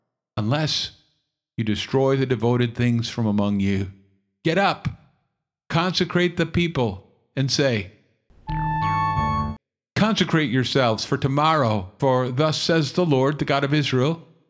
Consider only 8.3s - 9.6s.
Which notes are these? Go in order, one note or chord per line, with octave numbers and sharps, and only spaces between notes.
E1 D#3 A5
G2 C#6
F#1 D2 D3 C#6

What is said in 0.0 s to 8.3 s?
unless you destroy the devoted things from among you. Get up, consecrate the people, and say,